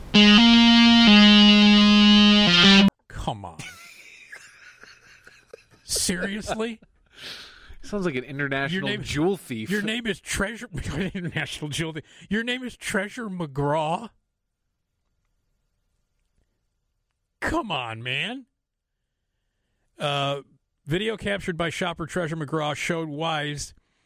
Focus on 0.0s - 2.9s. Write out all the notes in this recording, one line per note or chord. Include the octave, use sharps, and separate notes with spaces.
G#3
A#3
G#3
F3
G3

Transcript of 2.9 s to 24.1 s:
Come on. Seriously? Sounds like an international name- jewel thief. Your name is Treasure International Jewel. Thief. Your name is Treasure McGraw. Come on, man. Uh, video captured by shopper Treasure McGraw showed Wise